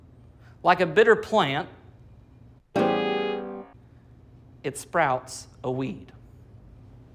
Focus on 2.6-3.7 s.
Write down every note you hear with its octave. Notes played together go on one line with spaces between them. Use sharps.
A1 G3 B3 G4 G#4 C5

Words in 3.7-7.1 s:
it sprouts a weed.